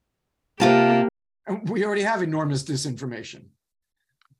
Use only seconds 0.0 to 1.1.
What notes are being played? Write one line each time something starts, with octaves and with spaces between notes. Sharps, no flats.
C3 A#3 F4 G4 A5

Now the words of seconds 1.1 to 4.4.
We already have enormous disinformation.